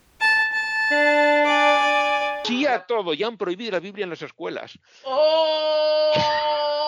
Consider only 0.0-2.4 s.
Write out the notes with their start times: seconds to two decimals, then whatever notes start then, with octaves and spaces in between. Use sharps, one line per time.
0.21 A5
0.52 A5
0.91 D4
1.45 D5 G#5